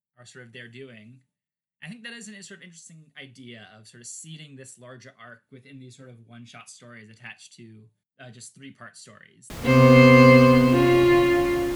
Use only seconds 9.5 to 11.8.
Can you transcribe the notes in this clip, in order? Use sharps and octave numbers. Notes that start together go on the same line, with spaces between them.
C3 B3 C5
C#4 F4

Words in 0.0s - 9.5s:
are sort of their doing I think that is an sort of interesting idea of sort of seeding this larger arc within these sort of one shot stories attached to uh, just three part stories